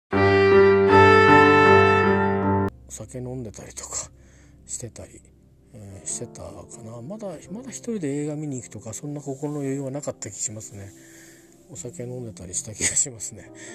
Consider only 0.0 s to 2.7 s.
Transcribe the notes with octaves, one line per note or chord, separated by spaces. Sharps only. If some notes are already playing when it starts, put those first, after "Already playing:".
G2 G4
G3
G2 A4
D3
G2
G3
G2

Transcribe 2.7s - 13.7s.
酒飲んでたりとかしてたり、えー、してたかな。まだまだ一人で映画見に行くとかそんな心の余裕はなかった気しますね。お酒飲んでたりした気がしますね、